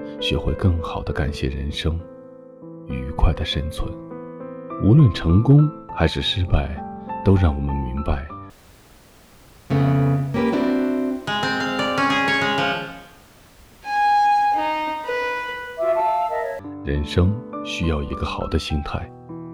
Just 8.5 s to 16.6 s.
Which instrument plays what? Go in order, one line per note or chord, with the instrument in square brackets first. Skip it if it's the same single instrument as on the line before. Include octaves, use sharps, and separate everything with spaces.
[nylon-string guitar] F2 C#3 A3 B3
A#3 C#4 G4 B4
C4 D4 E4 F#4
[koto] G#3
C4
F5
D5
C#4
G#4
C#5
G#3
F3
[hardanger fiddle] G#5
D#4
B4
[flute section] F4 F#4 E5 D6
F5 A5 E6
A#4 D#5 E5 A5
C#5